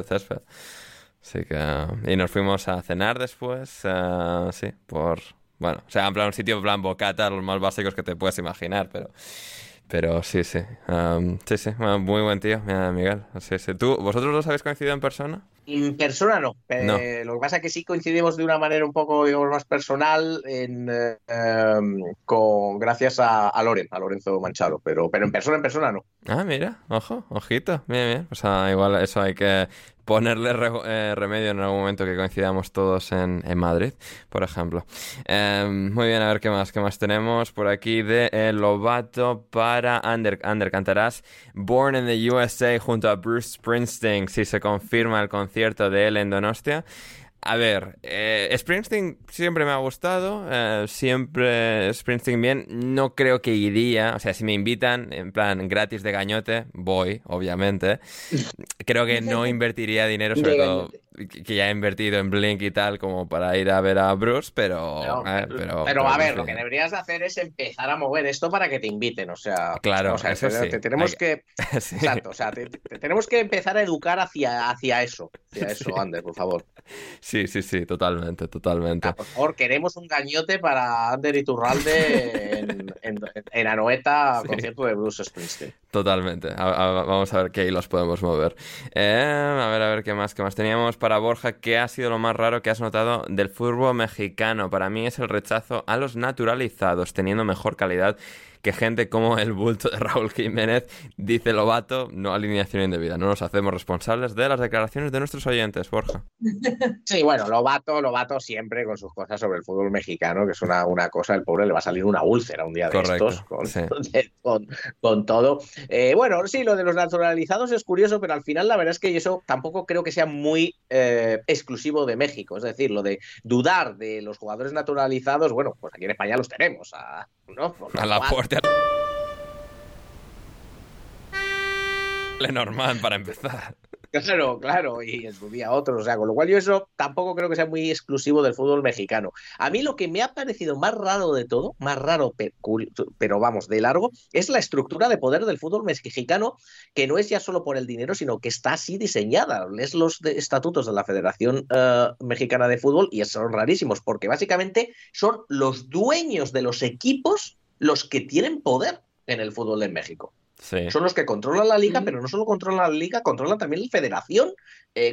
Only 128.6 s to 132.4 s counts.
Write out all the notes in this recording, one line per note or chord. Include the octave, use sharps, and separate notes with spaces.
D5
G4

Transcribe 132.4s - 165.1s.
Lenormand, para empezar. Claro, claro, y en su día otros, o sea, con lo cual yo eso tampoco creo que sea muy exclusivo del fútbol mexicano. A mí lo que me ha parecido más raro de todo, más raro, pero vamos, de largo, es la estructura de poder del fútbol mexicano, que no es ya solo por el dinero, sino que está así diseñada. Es los estatutos de la Federación eh, Mexicana de Fútbol y son rarísimos, porque básicamente son los dueños de los equipos los que tienen poder en el fútbol de México. Sí. Son los que controlan la liga, pero no solo controlan la liga, controlan también la federación, eh,